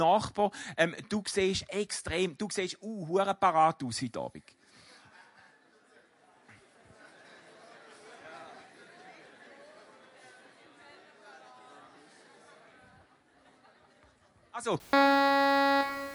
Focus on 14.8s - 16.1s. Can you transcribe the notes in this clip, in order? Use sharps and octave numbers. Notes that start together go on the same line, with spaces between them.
C#4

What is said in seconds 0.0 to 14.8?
Nachbar, ähm, du siehst extrem, du siehst, uh, parat aus heute Abend. Also,